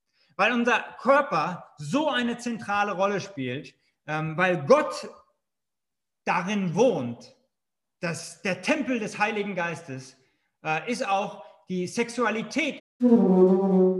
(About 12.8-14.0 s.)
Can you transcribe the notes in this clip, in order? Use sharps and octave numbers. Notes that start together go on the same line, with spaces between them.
B3
A#3
G3
F#3
G3
G3
F#3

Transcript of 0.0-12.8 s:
weil unser Körper so eine zentrale Rolle spielt, ähm, weil Gott darin wohnt, dass der Tempel des Heiligen Geistes äh, ist auch die Sexualität